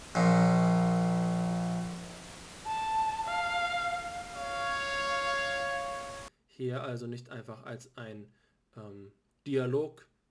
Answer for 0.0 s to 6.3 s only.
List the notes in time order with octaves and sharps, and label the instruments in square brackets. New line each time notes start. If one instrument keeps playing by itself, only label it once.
[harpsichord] A#1 A#2
[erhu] A5
F5
[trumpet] C#5 [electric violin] F5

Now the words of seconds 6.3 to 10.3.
hier also nicht einfach als ein ähm, Dialog,